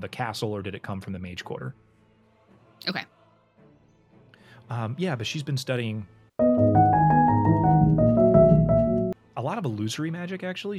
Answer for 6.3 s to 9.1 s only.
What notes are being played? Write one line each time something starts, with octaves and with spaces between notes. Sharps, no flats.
B3 D#5
G#2 D#5
E3 F#5
G#1 G#5
B3 G#5
G#2 A#5
E3 A#5
G#1 F#5
A#1
A#2 D#5
F#3 E5
A#1 E5
A#1
A#2 E5
F#3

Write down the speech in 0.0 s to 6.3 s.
the castle or did it come from the mage quarter? Okay. um, yeah but she's been studying